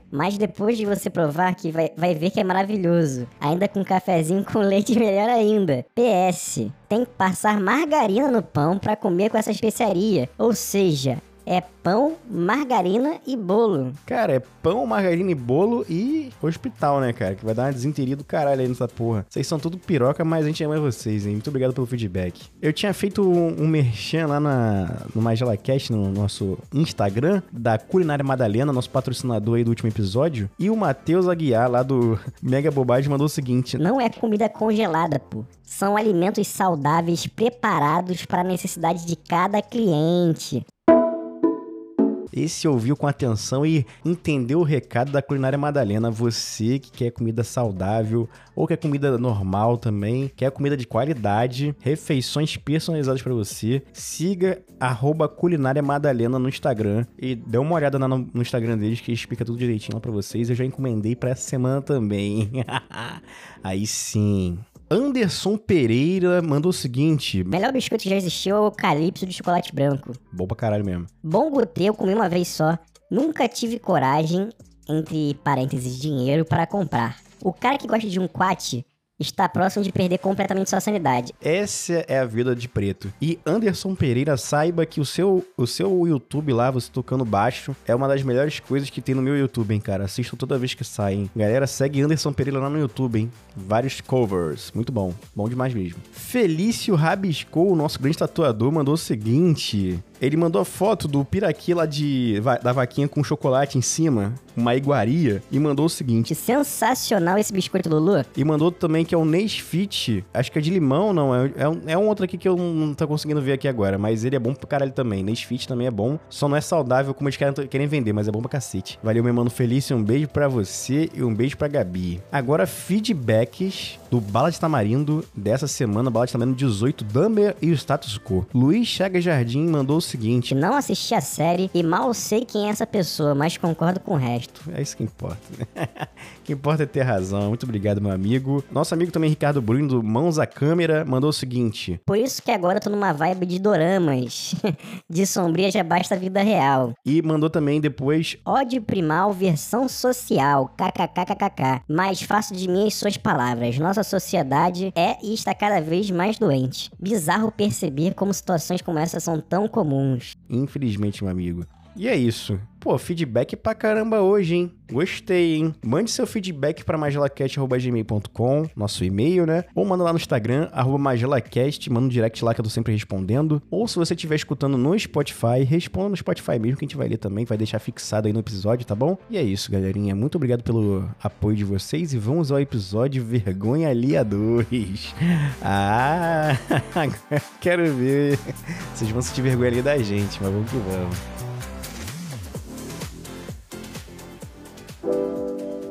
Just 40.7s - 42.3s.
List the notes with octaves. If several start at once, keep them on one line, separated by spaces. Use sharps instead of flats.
B3 E4 A4 E5
C#4 E4 A4
A3 C#4 F#4 A4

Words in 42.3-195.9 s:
Esse ouviu com atenção e entendeu o recado da culinária madalena. Você que quer comida saudável ou quer comida normal também, quer comida de qualidade, refeições personalizadas para você, siga arroba culinária madalena no Instagram e dê uma olhada lá no, no Instagram deles que explica tudo direitinho lá para vocês. Eu já encomendei para essa semana também. Aí sim. Anderson Pereira mandou o seguinte: Melhor biscoito que já existiu é o Calypso de chocolate branco. Bom pra caralho mesmo. Bom gotê eu comi uma vez só. Nunca tive coragem, entre parênteses, dinheiro, para comprar. O cara que gosta de um quat está próximo de perder completamente sua sanidade. Essa é a vida de preto. E Anderson Pereira, saiba que o seu, o seu YouTube lá, você tocando baixo, é uma das melhores coisas que tem no meu YouTube, hein, cara. Assisto toda vez que hein. Galera, segue Anderson Pereira lá no YouTube, hein. Vários covers. Muito bom. Bom demais mesmo. Felício Rabiscou, o nosso grande tatuador, mandou o seguinte. Ele mandou a foto do piraqui lá de, da vaquinha com chocolate em cima, uma iguaria, e mandou o seguinte. Sensacional esse biscoito, Lulu. E mandou também que é um Nesfit, acho que é de limão, não, é, é, um, é um outro aqui que eu não tô conseguindo ver aqui agora, mas ele é bom pra caralho também. Nesfit também é bom, só não é saudável como eles querem, querem vender, mas é bom pra cacete. Valeu, meu mano Felício, um beijo pra você e um beijo pra Gabi. Agora, feedbacks do Bala de Tamarindo dessa semana, Bala de Tamarindo 18, Dumber e o Status Quo. Luiz Chagas Jardim mandou o seguinte, Não assisti a série e mal sei quem é essa pessoa, mas concordo com o resto. É isso que importa, né? que importa é ter razão. Muito obrigado, meu amigo. Nosso amigo também, Ricardo Bruno, do Mãos à Câmera, mandou o seguinte. Por isso que agora eu tô numa vibe de doramas. de sombria já basta a vida real. E mandou também depois. Ódio primal versão social, kkkkkk. Mais fácil de mim as suas palavras. Nossa sociedade é e está cada vez mais doente. Bizarro perceber como situações como essa são tão comuns. Infelizmente, meu amigo. E é isso. Pô, feedback pra caramba hoje, hein? Gostei, hein? Mande seu feedback pra magelacast.gmail.com, nosso e-mail, né? Ou manda lá no Instagram, arroba magelacast, manda um direct lá que eu tô sempre respondendo. Ou se você estiver escutando no Spotify, responda no Spotify mesmo, que a gente vai ler também, vai deixar fixado aí no episódio, tá bom? E é isso, galerinha. Muito obrigado pelo apoio de vocês e vamos ao episódio Vergonha Alheia 2. Ah, quero ver. Vocês vão sentir vergonha ali da gente, mas vamos que vamos.